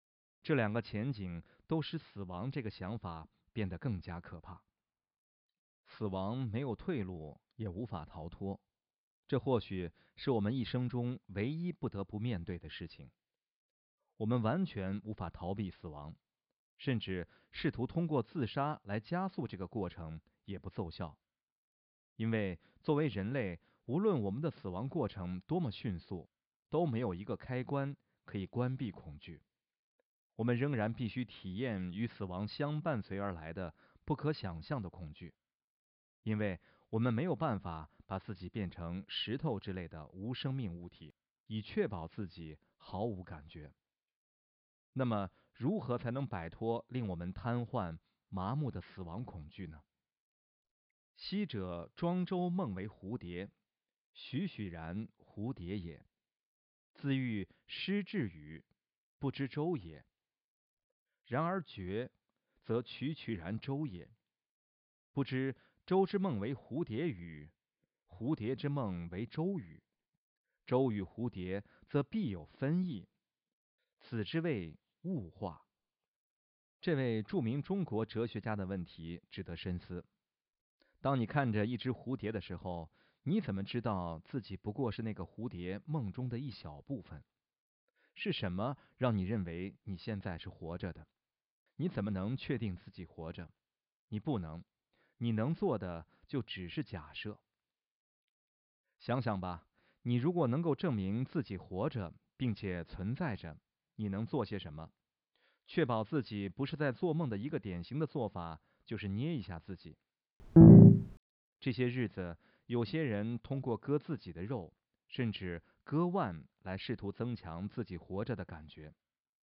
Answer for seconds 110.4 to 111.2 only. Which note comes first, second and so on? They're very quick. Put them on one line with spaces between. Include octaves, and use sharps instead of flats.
E3 A2 C3 G3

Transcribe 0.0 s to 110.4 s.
这两个前景都使死亡这个想法。变得更加可怕。死亡没有退路，也无法逃脱。这或许是我们一生中唯一不得不面对的事情。我们完全无法逃避死亡，甚至试图通过自杀来加速这个过程也不奏效。因为作为人类，无论我们的死亡过程多么迅速，都没有一个开关可以关闭恐惧。我们仍然必须体验与死亡相伴随而来的不可想象的恐惧，因为我们没有办法把自己变成石头之类的无生命物体，以确保自己毫无感觉。那么，如何才能摆脱令我们瘫痪、麻木的死亡恐惧呢？昔者庄周梦为蝴蝶，栩栩然蝴蝶也。自欲失志语，不知周也。然而觉，则曲曲然周也。不知周之梦为蝴蝶语，蝴蝶之梦为周语。周与蝴蝶，则必有分异。此之谓物化。这位著名中国哲学家的问题值得深思。当你看着一只蝴蝶的时候，你怎么知道自己不过是那个蝴蝶梦中的一小部分？是什么让你认为你现在是活着的？你怎么能确定自己活着？你不能。你能做的就只是假设。想想吧，你如果能够证明自己活着并且存在着，你能做些什么？确保自己不是在做梦的一个典型的做法就是捏一下自己。